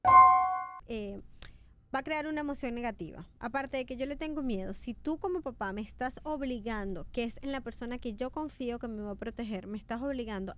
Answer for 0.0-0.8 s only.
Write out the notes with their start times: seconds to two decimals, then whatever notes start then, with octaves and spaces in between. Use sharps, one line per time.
0.05 F#5
0.07 C6
0.10 C#6